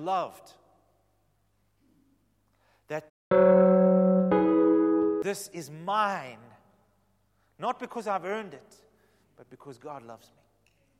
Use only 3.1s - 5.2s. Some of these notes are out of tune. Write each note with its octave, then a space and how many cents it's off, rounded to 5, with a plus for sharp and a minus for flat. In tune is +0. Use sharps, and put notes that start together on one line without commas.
F#3 +20 C5 +0 E6 +0
E4 -40 G#4 +0 B4 +0